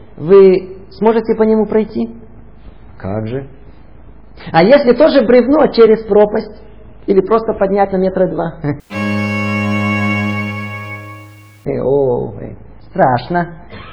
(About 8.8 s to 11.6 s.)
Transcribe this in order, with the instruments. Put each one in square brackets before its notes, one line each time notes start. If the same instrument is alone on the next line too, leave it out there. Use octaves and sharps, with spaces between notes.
[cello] G#2 C#5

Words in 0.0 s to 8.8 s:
вы сможете по нему пройти? Как же? А если тоже бревно через пропасть? Или просто поднять на метра два?